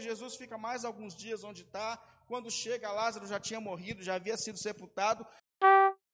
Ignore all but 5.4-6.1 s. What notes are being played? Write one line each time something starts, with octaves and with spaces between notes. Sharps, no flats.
G4